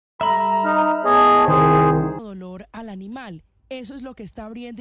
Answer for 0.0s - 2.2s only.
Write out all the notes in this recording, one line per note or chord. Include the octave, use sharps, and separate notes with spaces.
G3 A4 E5 A#5 B5
D#4 F6
A2 B3 G#4 C#5 D#5 A5
C2 D#3 G#4 C5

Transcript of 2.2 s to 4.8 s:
o dolor al animal. ¿Eso es lo que está abriendo